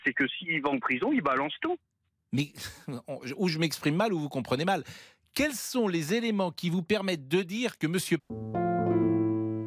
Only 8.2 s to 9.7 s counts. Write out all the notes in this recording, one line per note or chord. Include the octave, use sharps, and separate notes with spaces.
A2
F3 F4
A2
F4
E4
A2